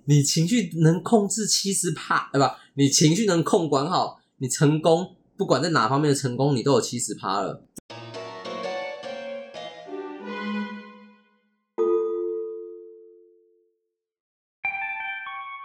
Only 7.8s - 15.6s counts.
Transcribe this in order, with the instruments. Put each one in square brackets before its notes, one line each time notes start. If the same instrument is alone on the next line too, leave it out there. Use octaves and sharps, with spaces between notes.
[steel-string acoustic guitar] A#2 D#4 E4 A#5
F#2 F#4 A#4 E5 A5
F#3 A#3 E4 F#4 B4 C5
C#5 D5 F#5 A5
A#3 C5 C#5 G5
E3 D#5 F5
[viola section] D4 F#4 G4
G#3 B4 C6
[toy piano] F4 A4 D#6
[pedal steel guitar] G5
A5
G5
C#6